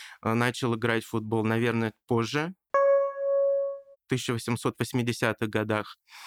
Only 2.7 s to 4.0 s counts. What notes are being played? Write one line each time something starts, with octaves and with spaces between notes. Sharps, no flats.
C#5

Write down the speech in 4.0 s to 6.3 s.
1880-х годах.